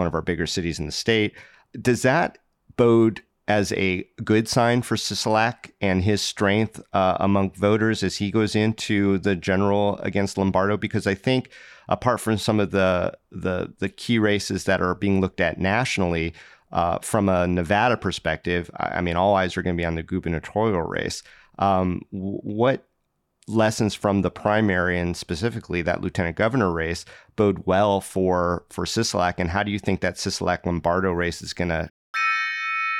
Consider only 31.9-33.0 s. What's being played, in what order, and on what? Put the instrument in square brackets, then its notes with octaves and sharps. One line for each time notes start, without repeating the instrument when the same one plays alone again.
[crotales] E6 G6 A6 A#6 C#7 D#7